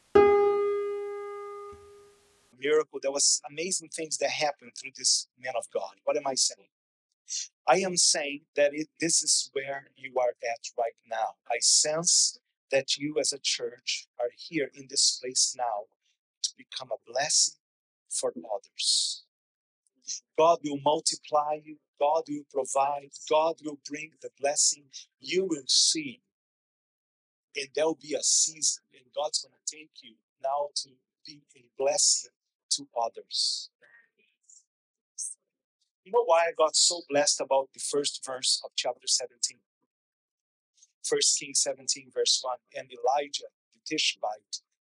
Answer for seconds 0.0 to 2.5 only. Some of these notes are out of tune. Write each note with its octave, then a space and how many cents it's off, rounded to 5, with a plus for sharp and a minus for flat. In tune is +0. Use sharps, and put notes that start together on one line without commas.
G#4 -35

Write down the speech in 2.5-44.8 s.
miracle. There was amazing things that happened through this man of God. What am I saying? I am saying that it, this is where you are at right now. I sense that you as a church are here in this place now to become a blessing for others. God will multiply you. God will provide. God will bring the blessing. You will see. And there will be a season, and God's going to take you now to be a blessing to others. You know why I got so blessed about the first verse of chapter 17? First Kings 17, verse 1. And Elijah, the Tishbite